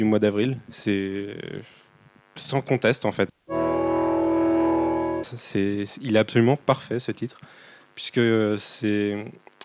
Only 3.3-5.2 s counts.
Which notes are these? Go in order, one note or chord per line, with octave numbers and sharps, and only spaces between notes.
E2 B2 E3 E4 C#5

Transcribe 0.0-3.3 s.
mois d'avril. C'est sans conteste en fait.